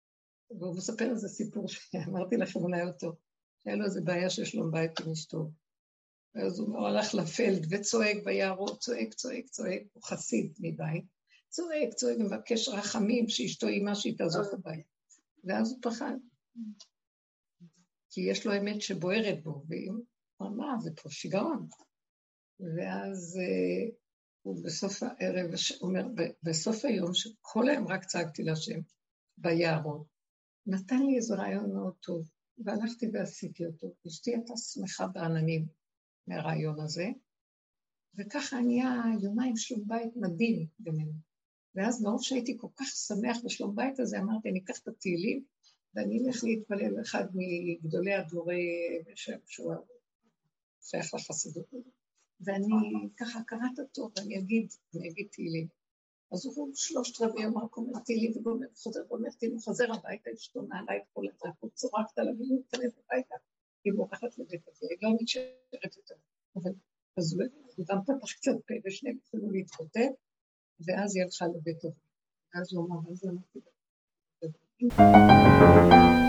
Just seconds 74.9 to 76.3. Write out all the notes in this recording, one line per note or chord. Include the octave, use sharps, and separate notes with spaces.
G#2 F5
G#2 F#5
F#1 G5
F#1
F2
F2
B3 G5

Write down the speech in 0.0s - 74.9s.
והוא מספר איזה סיפור שאמרתי לכם אולי אותו, שהיה לו איזה בעיה של שלום בית עם אשתו. ואז הוא הלך לפלד וצועק ביערות, צועק, צועק, צועק, הוא חסיד מבית, צועק, צועק, מבקש רחמים שאשתו אימה שהיא תעזוב הבית. ואז הוא פחד. כי יש לו אמת שבוערת בו, והוא אמר, זה פה שיגעון. ואז uh, הוא בסוף הערב אומר, בסוף היום, שכל היום רק צעקתי להשם ביערות, נתן לי איזה רעיון מאוד טוב, והלכתי ועשיתי אותו. אשתי הייתה שמחה בעננים. מהרעיון הזה, וככה נהיה יומיים שלום בית מדהים בינינו. ואז מרוב שהייתי כל כך שמח בשלום בית הזה, אמרתי, אני אקח את התהילים, ואני אלך להתפלל לאחד מגדולי הדורי, שהוא שייך לחסידות. ואני ככה קראת אותו, ואני אגיד, אני אגיד תהילים. אז הוא שלושת רבי יום רק אומר תהילים, וגומר, חוזר ואומר תהילים, חוזר הביתה, אשתו נעלה את כל הדרכות, צורקת עליו, והיא מתכנס הביתה. היא בורחת לבית הזה, היא לא נשארת יותר. אבל אז הוא גם פתח קצת פה, ושניהם התחילו להתחותן, ואז היא הלכה לבית הזה. ואז הוא אמר, אז אמרתי, אם